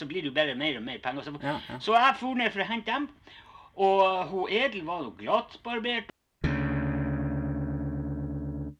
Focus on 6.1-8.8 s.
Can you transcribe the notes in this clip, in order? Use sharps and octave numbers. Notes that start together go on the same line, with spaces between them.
D2 C#3